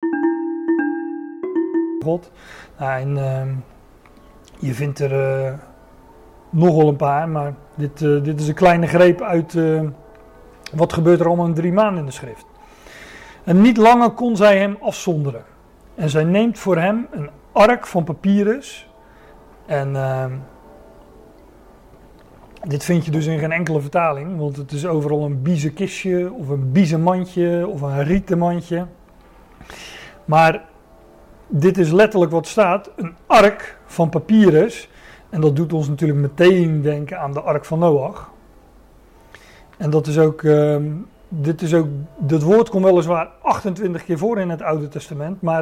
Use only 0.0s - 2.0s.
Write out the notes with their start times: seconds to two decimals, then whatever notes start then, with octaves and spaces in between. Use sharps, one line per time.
0.03 E4
0.13 D4
0.23 E4
0.68 E4
0.79 D4
1.43 F#4
1.56 E4
1.74 E4